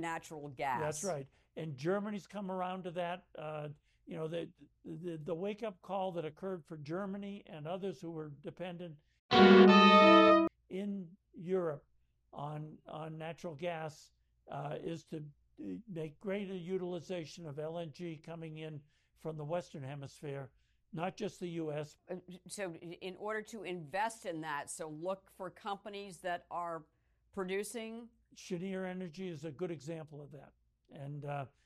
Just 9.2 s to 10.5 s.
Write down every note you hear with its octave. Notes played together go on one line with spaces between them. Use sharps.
G3 G#3 A#3 B3 F#4
A4 D#5
E4